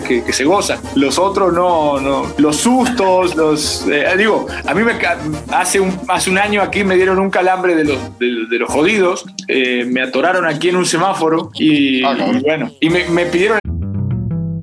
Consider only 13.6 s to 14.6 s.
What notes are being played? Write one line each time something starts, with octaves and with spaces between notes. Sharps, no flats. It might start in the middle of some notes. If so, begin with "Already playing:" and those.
D1 E2
G2
G2 C3
D1 G#1 A#2 F#3
G1 E3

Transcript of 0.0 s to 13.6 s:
que, se gozan. Los otros no, no. Los sustos, los. Eh, digo, a mí me hace un, hace un año aquí me dieron un calambre de los, de, los jodidos. me atoraron aquí en un semáforo y, ah, bueno, y me, me, pidieron